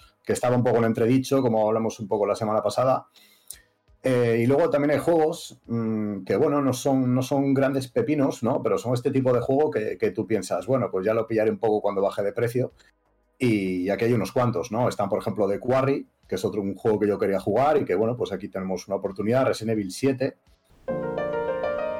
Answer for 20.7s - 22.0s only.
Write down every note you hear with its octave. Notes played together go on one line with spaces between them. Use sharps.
D#2 D3 F3 C5
A#4
D5
A#4
C5
D5
D#5